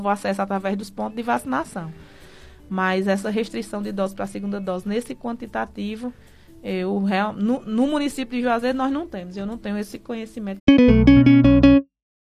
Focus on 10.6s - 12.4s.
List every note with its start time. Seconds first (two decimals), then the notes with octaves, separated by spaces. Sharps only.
10.68 C#4
10.78 B3
10.88 B1 A3
11.07 C#4
11.16 B2
11.26 C#4
11.44 B1 C#4
11.63 C#4